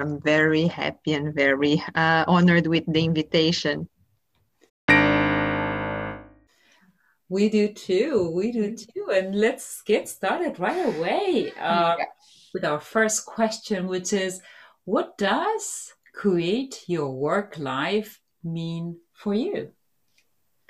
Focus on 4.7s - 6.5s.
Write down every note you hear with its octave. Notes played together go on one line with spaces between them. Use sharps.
G#1 D4 A#6 D7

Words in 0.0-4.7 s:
I'm very happy and very uh, honored with the invitation.